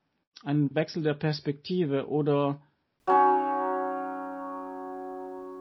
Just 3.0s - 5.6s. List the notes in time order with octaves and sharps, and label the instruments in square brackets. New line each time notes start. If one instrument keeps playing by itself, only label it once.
[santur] F#3 C#4 D#4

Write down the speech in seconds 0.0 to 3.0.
ein Wechsel der Perspektive oder